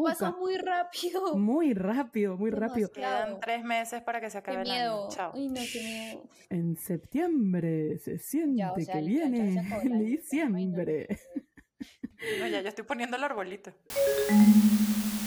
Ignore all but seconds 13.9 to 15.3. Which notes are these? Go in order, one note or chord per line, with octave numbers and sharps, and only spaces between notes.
C#5
G#4
G#4
G#3
A3